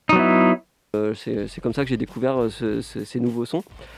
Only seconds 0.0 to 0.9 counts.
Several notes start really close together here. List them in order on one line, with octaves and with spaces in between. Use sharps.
D#4 F#3 B3 E4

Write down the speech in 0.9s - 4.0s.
C'est comme ça que j'ai découvert ce- ce- ces nouveaux sons.